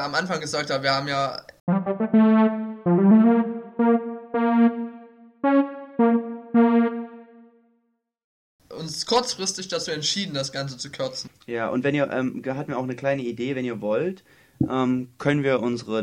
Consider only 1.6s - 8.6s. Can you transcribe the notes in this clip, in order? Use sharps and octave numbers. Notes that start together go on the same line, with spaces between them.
F3
G3
G3
A3
A3
F3
G3
A3
A#3
A#3
A#3
C#4
A#3
A#3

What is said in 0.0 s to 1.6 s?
am Anfang gesagt hat, wir haben ja